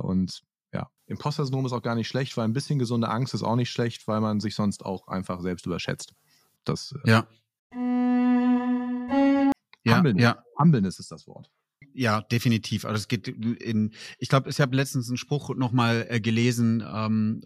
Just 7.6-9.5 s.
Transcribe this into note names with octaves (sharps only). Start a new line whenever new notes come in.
B3
C#4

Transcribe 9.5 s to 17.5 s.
Ja, Humbleness, ja. Humbleness ist das Wort. Ja, definitiv. Also es geht in, ich glaube, ich habe letztens einen Spruch nochmal äh, gelesen ähm,